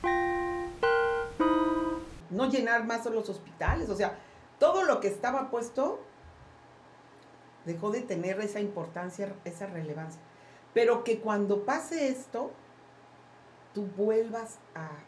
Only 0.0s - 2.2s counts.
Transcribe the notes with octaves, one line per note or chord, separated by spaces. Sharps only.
F4 G5 A#6
A#4 G5 C6 F#6
D#4 E4 C5 B5 D#6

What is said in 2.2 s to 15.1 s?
No llenar más los hospitales, o sea, todo lo que estaba puesto dejó de tener esa importancia, esa relevancia. Pero que cuando pase esto, tú vuelvas a